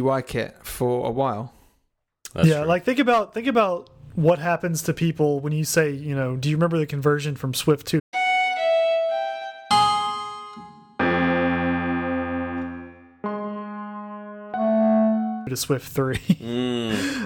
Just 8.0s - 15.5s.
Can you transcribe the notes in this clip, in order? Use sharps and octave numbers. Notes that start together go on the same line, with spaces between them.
F#5
E5
G5
G#4 C6
F2 F3
G#3 C6
A3 F#5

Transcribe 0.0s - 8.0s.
UIKit for a while. That's yeah, true. like think about think about what happens to people when you say, you know, do you remember the conversion from Swift 2